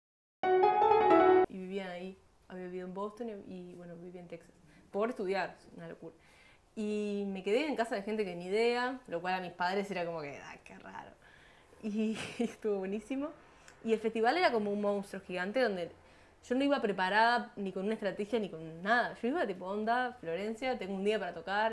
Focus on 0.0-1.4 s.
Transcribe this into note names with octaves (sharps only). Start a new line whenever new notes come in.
F#4 F#5
G#4 G#5
A4 A5
G#4 G#5
F#4 F#5
E4 E5
F#4 F#5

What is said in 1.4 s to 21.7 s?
y vivían ahí. Había vivido en Boston y, y, bueno, vivía en Texas. Por estudiar, es una locura. Y me quedé en casa de gente que ni idea, lo cual a mis padres era como que, ah, qué raro. Y, estuvo buenísimo. Y el festival era como un monstruo gigante donde yo no iba preparada ni con una estrategia ni con nada. Yo iba tipo onda, Florencia, tengo un día para tocar